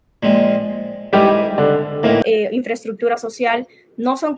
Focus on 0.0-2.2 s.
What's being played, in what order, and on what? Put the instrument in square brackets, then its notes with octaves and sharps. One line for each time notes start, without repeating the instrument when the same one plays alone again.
[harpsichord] A#2 F3 G#3 C4
[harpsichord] G#2 E3 G#3 C4 [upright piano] G3 G4
[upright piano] D3 D4
[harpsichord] A2 E3 A3 C4 D#4 [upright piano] A#3